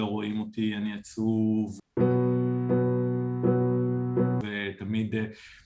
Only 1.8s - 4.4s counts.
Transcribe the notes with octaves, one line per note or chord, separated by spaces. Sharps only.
B2 F#3 B3
B2 F#3 B3
B2 F#3 B3
B2 F#3 B3